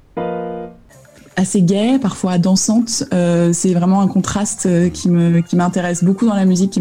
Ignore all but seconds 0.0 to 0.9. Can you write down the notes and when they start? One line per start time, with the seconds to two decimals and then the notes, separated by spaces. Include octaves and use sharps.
0.17 F3 A#3 A#4 B4 D#5 F5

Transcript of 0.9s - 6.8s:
assez gaie, parfois dansante. Euh, c'est vraiment un contraste euh, qui me qui m'intéresse beaucoup dans la musique, qui